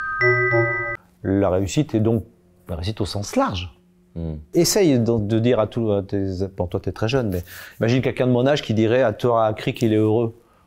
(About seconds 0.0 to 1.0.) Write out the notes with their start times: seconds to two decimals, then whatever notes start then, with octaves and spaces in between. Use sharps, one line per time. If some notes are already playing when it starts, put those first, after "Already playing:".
Already playing: D#6 G6
0.20 B2 B6
0.50 A#2 B6